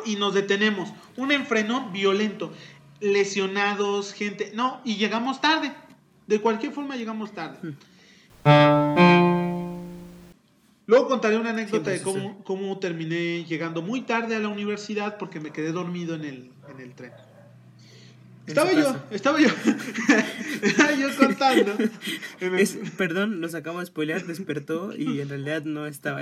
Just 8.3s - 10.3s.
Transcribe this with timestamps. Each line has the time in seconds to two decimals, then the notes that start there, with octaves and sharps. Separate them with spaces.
8.46 D3
8.97 F3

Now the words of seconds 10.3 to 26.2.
Luego contaré una anécdota de cómo, cómo terminé llegando muy tarde a la universidad porque me quedé dormido en el, en el tren. Estaba yo, estaba yo. Estaba yo contando. Es, perdón, los acabo de spoilear, despertó y en realidad no estaba.